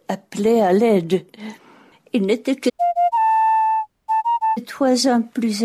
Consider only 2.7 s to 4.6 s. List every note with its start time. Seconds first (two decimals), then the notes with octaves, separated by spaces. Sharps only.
2.80 F5
2.96 F5
3.12 A#5
3.17 A5
4.09 A5
4.25 A#5
4.42 A5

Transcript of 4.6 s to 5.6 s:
trois ans plus